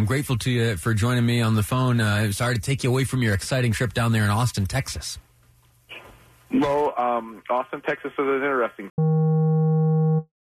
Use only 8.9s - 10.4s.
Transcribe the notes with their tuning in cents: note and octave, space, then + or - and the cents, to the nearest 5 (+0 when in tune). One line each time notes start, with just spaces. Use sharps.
D#3 +25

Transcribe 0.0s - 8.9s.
grateful to you for joining me on the phone. Uh, sorry to take you away from your exciting trip down there in Austin, Texas. Well, um, Austin, Texas is an interesting